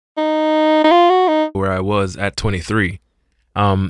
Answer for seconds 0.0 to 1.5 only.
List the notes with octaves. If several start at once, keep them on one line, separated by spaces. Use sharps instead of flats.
D#4
D#4
F4
F#4
D#4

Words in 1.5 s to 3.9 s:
where I was at 23. Um,